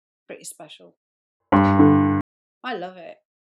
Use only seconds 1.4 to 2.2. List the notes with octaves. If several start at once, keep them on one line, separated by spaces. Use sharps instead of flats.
G2
D3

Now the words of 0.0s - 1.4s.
pretty special.